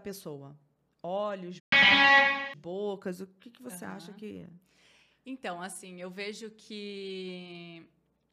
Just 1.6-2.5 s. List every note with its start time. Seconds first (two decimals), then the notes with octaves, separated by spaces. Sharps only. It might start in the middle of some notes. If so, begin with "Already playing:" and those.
1.73 C#4
1.82 G3
1.91 C#4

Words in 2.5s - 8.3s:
bocas, o que, que você uhum. acha que... Então, assim, eu vejo que